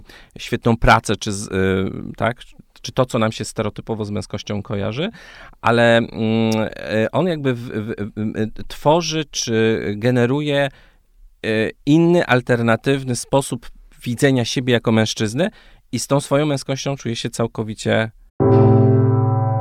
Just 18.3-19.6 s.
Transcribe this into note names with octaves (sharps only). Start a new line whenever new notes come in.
A2 C3